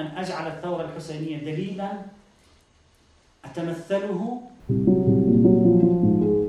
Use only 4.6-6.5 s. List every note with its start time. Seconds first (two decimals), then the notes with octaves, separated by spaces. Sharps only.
4.69 C2
4.87 F#3
5.07 C2
5.26 A#2
5.44 F#3
5.65 F3
5.83 F3
6.03 G#2
6.21 G#3